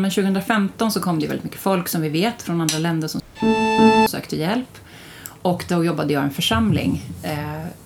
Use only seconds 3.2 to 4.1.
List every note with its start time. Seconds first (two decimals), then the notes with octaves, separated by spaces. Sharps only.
3.41 A3 A5
3.78 A3